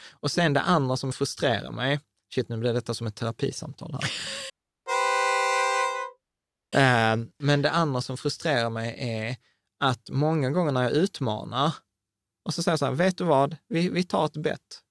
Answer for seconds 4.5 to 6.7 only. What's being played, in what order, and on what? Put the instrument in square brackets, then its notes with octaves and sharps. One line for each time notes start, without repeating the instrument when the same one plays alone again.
[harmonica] G4 B4 C5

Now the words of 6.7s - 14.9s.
eh, men det andra som frustrerar mig är att många gånger när jag utmanar, och så säger jag så här, vet du vad, vi, vi tar ett bett.